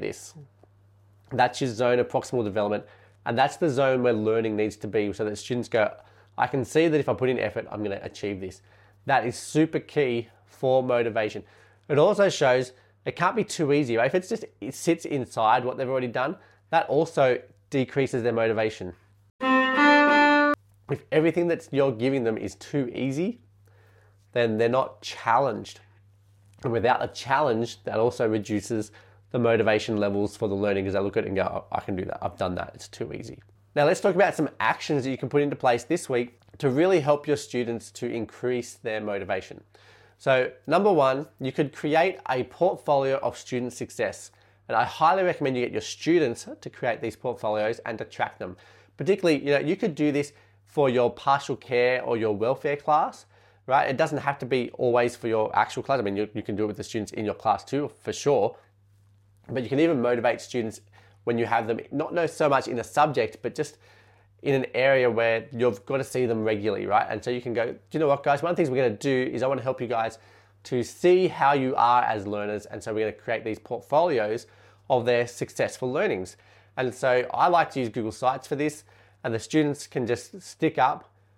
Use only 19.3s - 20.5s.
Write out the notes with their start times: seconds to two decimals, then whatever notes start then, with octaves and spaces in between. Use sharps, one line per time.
19.41 C4
19.75 D4
20.09 D4